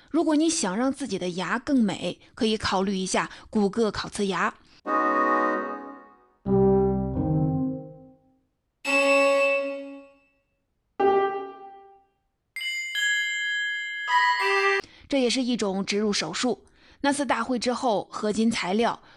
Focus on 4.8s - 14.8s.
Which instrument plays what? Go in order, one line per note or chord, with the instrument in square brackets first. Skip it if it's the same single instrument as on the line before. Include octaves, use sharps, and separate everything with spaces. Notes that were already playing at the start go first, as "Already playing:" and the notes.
[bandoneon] G#3 B3 C#4 D#4 F#4
[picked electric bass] C2 [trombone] G3
[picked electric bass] F#1 D#3 [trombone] C4
[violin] C#4 E7
[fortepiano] G4
[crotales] C7 F#7
G#6 G7
[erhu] B5 [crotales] D#6 A#6
[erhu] G4 [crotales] C7 E7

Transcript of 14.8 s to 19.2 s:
这也是一种植入手术。那次大会之后，合金材料。